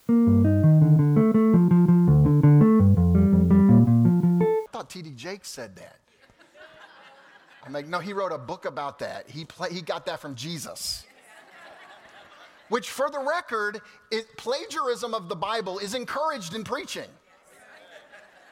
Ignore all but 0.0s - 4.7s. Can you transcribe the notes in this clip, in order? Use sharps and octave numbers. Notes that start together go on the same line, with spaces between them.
A#3
G2
D#4
D#3
D3
D3
A3
A3
F3
F3
F3
D2
D3
D3
A3
G2
F2
G3
F2
G3
A#2
A#2
F3
F3
A4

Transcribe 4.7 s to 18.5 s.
thought T.D. Jakes said that. I'm like, no, he wrote a book about that. He, play, he got that from Jesus. Which, for the record, it, plagiarism of the Bible is encouraged in preaching.